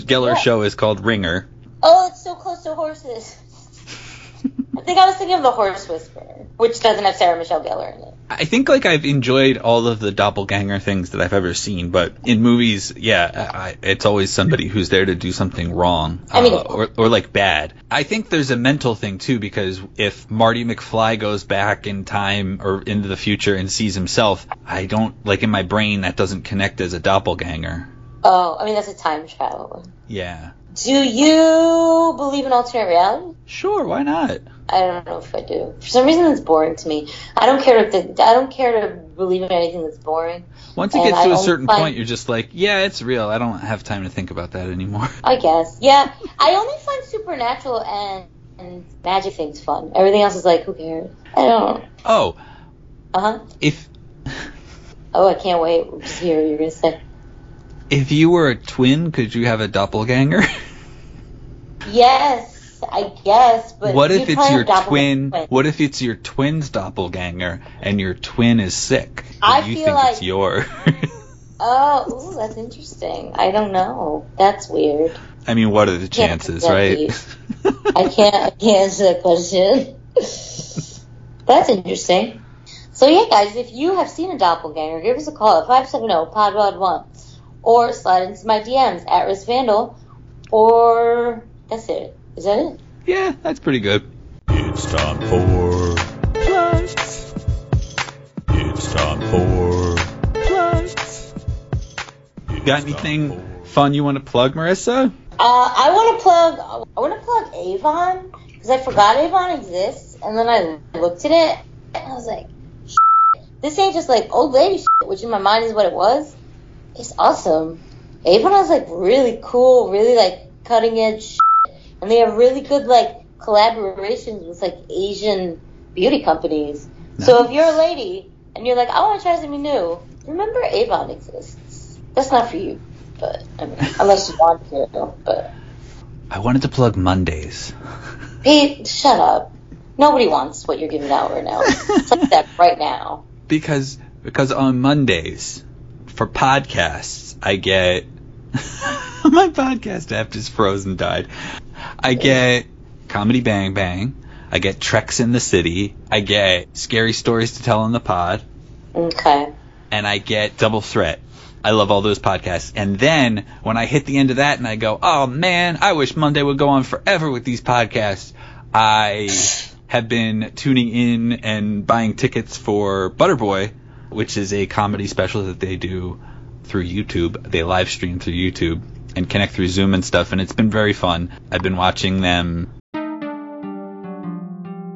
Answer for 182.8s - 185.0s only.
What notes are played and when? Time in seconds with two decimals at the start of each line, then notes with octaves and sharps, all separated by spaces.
182.94 A3 D#4
183.22 G#3 D4
183.63 G3
184.03 F#3
184.23 F3
184.65 G3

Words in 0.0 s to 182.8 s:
Gellar show is called Ringer. Oh, it's so close to horses. I think I was thinking of the Horse Whisperer, which doesn't have Sarah Michelle Gellar in it. I think like I've enjoyed all of the doppelganger things that I've ever seen, but in movies, yeah, I, it's always somebody who's there to do something wrong, I mean, uh, or or like bad. I think there's a mental thing too because if Marty McFly goes back in time or into the future and sees himself, I don't like in my brain that doesn't connect as a doppelganger. Oh, I mean that's a time travel. One. Yeah. Do you believe in alternate reality? Sure, why not? I don't know if I do. For some reason, it's boring to me. I don't care to. I don't care to believe in anything that's boring. Once it And gets I to a certain find- point, you're just like, yeah, it's real. I don't have time to think about that anymore. I guess. Yeah. I only find supernatural and, and magic things fun. Everything else is like, who cares? I don't. Oh, Uh huh. if Oh, I can't wait to hear what you're gonna say. If you were a twin, could you have a doppelganger? Yes, I guess. But what if it's your twin? What if it's your twin's doppelganger and your twin is sick? I you feel think it's like- yours. Oh, ooh, that's interesting. I don't know. That's weird. I mean, what are the chances, right? I can't. I can't answer that question. That's interesting. So yeah, guys, if you have seen a doppelganger, give us a call at five seven oh, zero podpod one, or slide into my DMs at Riz Vandal, or that's it. Is that it? yeah, that's pretty good. It's time for plugs. It's time for plugs. Got anything fun you want to plug, Marissa? Uh, I want to plug. I want to plug Avon because I forgot Avon exists, and then I looked at it and I was like, "This ain't just like old lady shit," which in my mind is what it was. It's awesome. Avon has like really cool, really like cutting edge, shit, and they have really good like collaborations with like Asian beauty companies. So if you're a lady and you're like, I want to try something new, remember Avon exists. That's not for you, but I mean, unless you want to, but. I wanted to plug Mondays. Pete, shut up. Nobody wants what you're giving out right now. Tell that right now. because because on Mondays for podcasts I get my podcast app just froze and died. I get Comedy Bang Bang. I get Treks in the City. I get Scary Stories to Tell on the Pod. Okay. And I get Double Threat. I love all those podcasts. And then when I hit the end of that and I go, oh man, I wish Monday would go on forever with these podcasts, I have been tuning in and buying tickets for Butterboy, which is a comedy special that they do through YouTube. They live stream through YouTube and connect through Zoom and stuff, and it's been very fun. I've been watching them